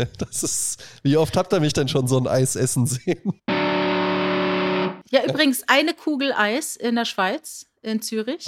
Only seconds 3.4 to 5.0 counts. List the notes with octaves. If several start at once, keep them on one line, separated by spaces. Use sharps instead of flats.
F#3 D4